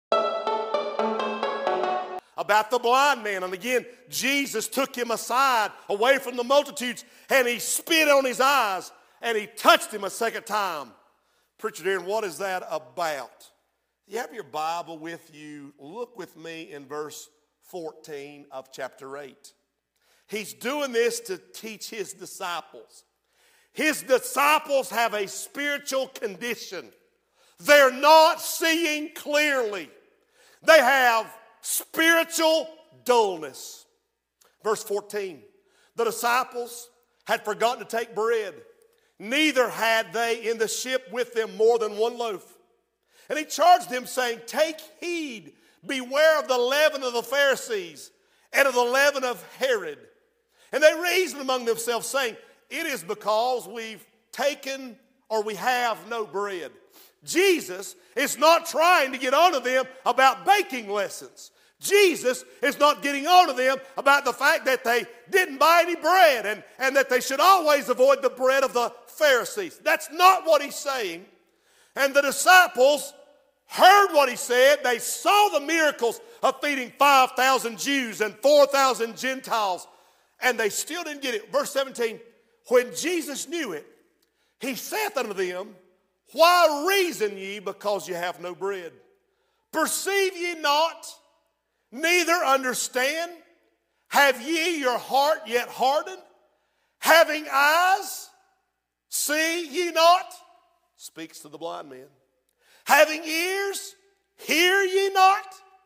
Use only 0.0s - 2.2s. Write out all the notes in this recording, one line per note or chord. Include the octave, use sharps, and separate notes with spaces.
E5
A4
D5
A3
C5
C#5
F#3
F#4